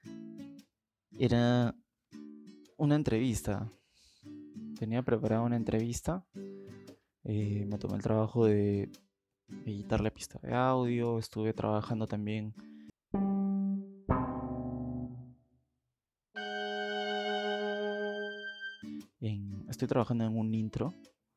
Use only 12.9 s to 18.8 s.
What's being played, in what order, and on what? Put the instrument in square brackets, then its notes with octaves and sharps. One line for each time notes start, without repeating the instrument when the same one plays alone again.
[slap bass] G3
D2 B2 C4
[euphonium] G#3 [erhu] F#5 [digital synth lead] G6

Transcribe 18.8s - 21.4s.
en. Estoy trabajando en un intro.